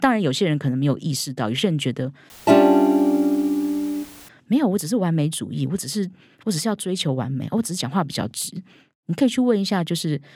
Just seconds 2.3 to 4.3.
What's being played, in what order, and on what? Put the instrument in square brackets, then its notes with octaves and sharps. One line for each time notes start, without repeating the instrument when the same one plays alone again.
[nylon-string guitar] G3 C#4 D4 F4 E5 A5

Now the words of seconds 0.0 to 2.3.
当然，有些人可能没有意识到，有些人觉得